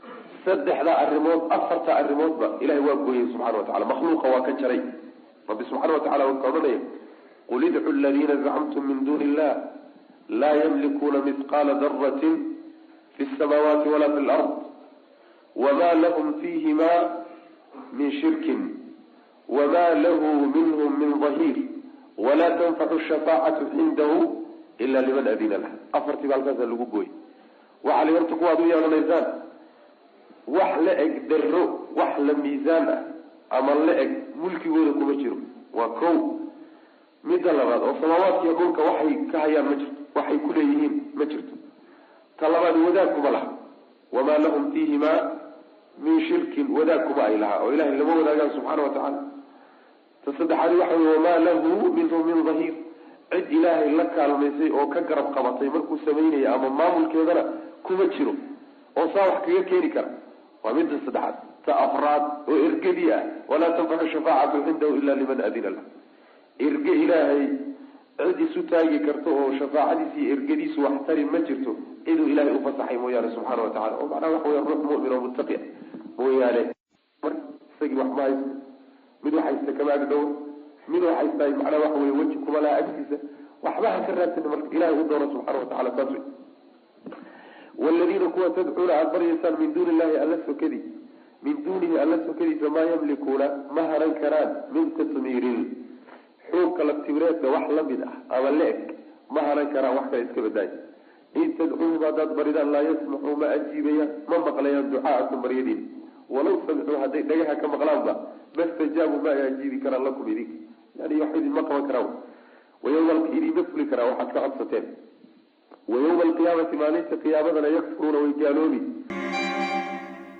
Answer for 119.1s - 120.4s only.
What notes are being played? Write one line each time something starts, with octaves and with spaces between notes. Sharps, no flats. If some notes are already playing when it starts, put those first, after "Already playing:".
Already playing: G3 C#4 F4
G5
G5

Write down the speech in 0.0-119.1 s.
Saddexda arrimood afarta arrimoodba ilahay waa gooyey subxana wa tacala makhluuqa waa ka jaray. Rabbi subxana wa tacala wuxuu odhanaya qul idcu aladiina zacamtum min duuni illah laa yamlikuuna mithqaala daratin fi samaawaati walaa fi lard wama lahum fiihima min shirkin wma lahu minhm min dahir wla tanfacu shafaacatu cindahu ila liman adina lah afartii ba halkaasa lagu gooy waxaa horta kuwaad u yeelanaysaan. Wax la eg daro wax la miisaan ah ama la eg mulkigooda kuma jiro. Waa ko midda labaad oo samaawaadkiiyo dhulka waxay ka hayaan ma jirto. Waxay kuleeyihiin ma jirto. Ta labaad wadaag kuma laha. Wamaa lahum fiihima min shirkin wadaag kuma ay lahaa. Oo ilahay lama wadaagaan subxaana watacaala ta saddexaadi waxa wey wamaa lahu minhu min dahiir. Cid ilaahay la kaalmaysay oo ka garab qabatay markuu samaynaya ama maamulkeedana kuma jiro oo saa wax kaga keeni kara. Waa midda saddexaad. Ta afraad oo ergadii ah. Walaa tanfacu shafaacatu cindahu ila liman adina lah erge ilaahay cid isu taagi karto oo shafaacadiisi ergadiisu wax tari ma jirto ciduu ilahay ufasaxay mooyaane subxaana watacala oo macnaha waxa wey ruux mumin oo muttaqi mooyaane mar isagii wax ma haysto. Mid wax haysta kama agdhowo mid wax haysta macnaha waxa wey weji kuma laha agtiisa. Waxba ha ka raadsan marka ilahay u doono subxaana watacala saas wey waladiina kuwa tadcuuna aada baryaysaan min duuni illahi alla sokadii min duunihi alla sokadiisa maa yamlikuuna ma haran karaan min qitmiirin xuubka laftibireedka wax la mid ah ama la-eg ma haran karaan wax kale iska badaay in tadcuuhum haddaad baridaan laa yasmaxuu ma ajiibayaan ma maqlayaan ducaaakum baryadiin walaw samicuu hadday dhagaha ka maqlaanba mastajaabuu ma ay ajiibi karaan lakum idinka yani wax idinma qaban karaan wayawma idinma fuli karaan waxaad ka codsateen wayawma alqiyaamati maalinta qiyaamadana yakfuruuna way gaaloobi